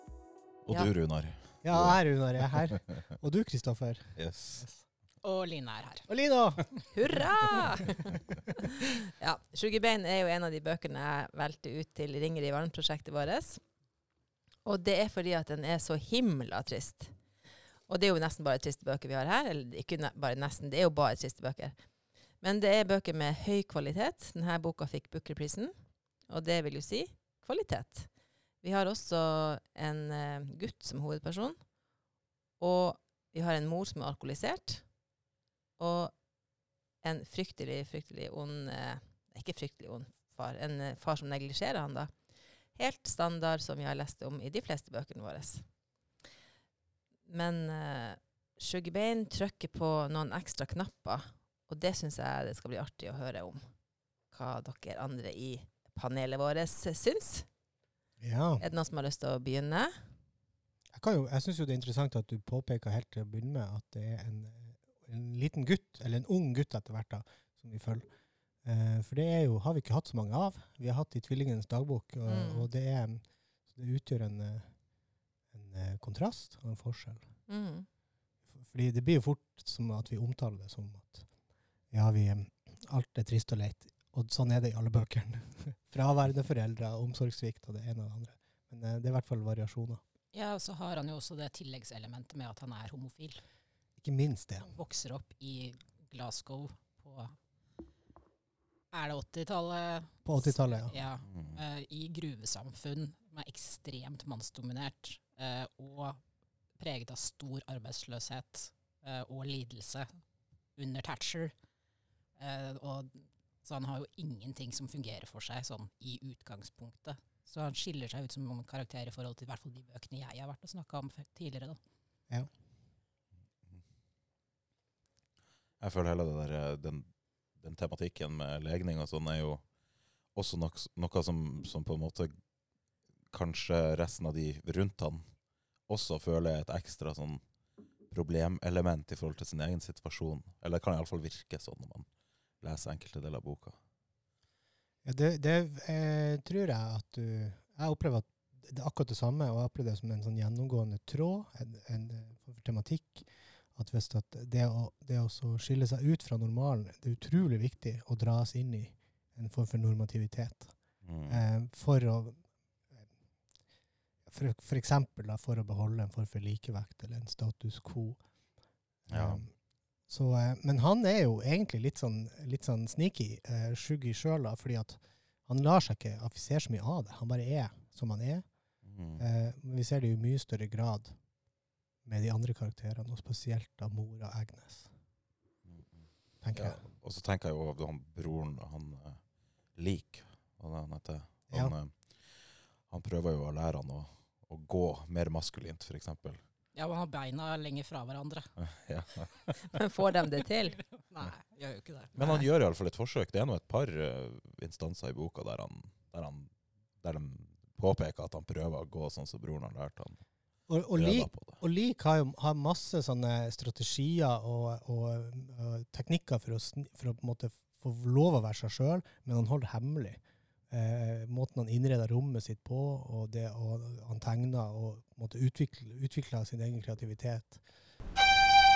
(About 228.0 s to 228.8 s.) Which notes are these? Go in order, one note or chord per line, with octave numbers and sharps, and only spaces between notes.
G5